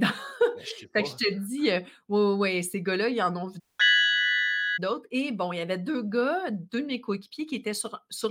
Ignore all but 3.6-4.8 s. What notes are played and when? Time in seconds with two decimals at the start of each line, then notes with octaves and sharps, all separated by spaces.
3.80 F#6 G#6 A6 B6 F#7